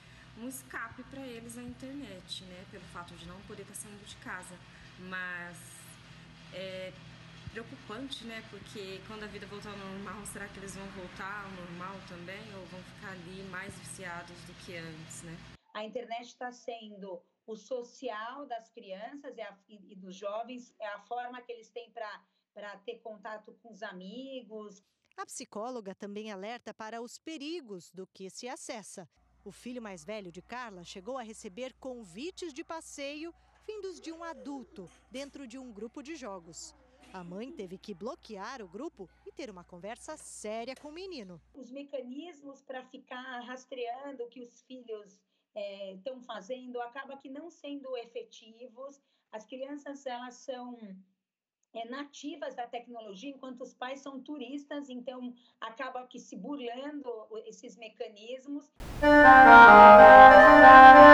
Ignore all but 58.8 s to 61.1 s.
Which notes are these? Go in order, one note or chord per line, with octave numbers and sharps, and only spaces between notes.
D4 D5
C4 C5
A#3 A#4
G#3 G#4
C4 C5
D5
D#5
D4 D5
C4 C5
D4 D5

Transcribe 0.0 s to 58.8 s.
um escape para eles a internet, né? Pelo fato de não poder estar tá saindo de casa. Mas é preocupante, né? Porque quando a vida voltar ao normal, será que eles vão voltar ao normal também? Ou vão ficar ali mais viciados do que antes, né? A internet está sendo o social das crianças e, dos jovens, é a forma que eles têm para ter contato com os amigos. A psicóloga também alerta para os perigos do que se acessa. O filho mais velho de Carla chegou a receber convites de passeio vindos de um adulto dentro de um grupo de jogos. A mãe teve que bloquear o grupo e ter uma conversa séria com o menino. Os mecanismos para ficar rastreando o que os filhos estão é, fazendo acaba que não sendo efetivos. As crianças elas são nativas da tecnologia, enquanto os pais são turistas, então acaba que se burlando esses mecanismos.